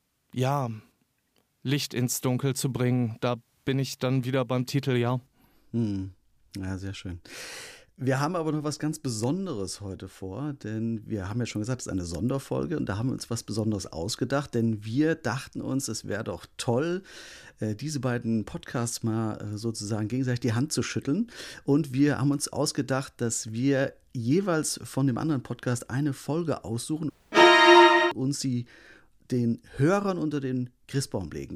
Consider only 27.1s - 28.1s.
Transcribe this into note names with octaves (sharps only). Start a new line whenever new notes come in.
E4 F4 D#5 A#5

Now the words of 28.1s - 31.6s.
und sie den Hörern unter den Christbaum legen.